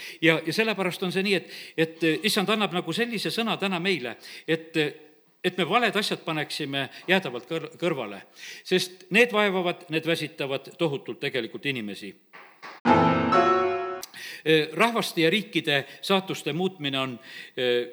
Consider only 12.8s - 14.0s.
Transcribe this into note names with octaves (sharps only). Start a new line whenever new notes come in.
A#2 D#3 E3 C4 A4
F4 F#4 C#5 E6